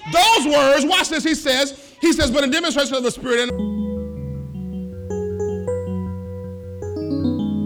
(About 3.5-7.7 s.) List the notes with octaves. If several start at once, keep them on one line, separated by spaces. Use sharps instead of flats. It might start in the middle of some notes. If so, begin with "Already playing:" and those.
Already playing: D#2 F#3 B4
G#3
G#3
D#2
C#3
D#2
F#3
F#3
F#2
F#3 G#4
F#2
G#4
F#3
F#2 B4
F#3
F#2
F#2
F#2
F#2
F#2 G#4
D#4
D#3
C#4
F#2 B3
F#2 G#3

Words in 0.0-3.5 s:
Those words, watch this, he says, he says, but a demonstration of the Spirit and